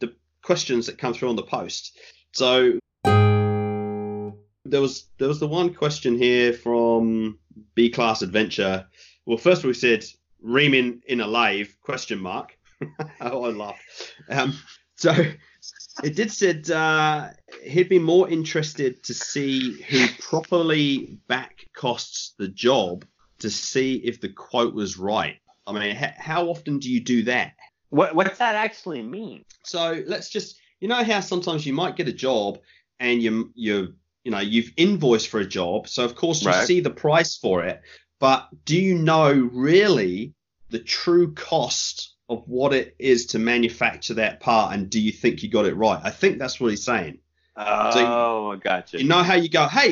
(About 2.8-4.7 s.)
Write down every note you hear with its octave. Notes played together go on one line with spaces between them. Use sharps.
G#2 G#4 G5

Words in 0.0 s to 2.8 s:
the questions that come through on the post. So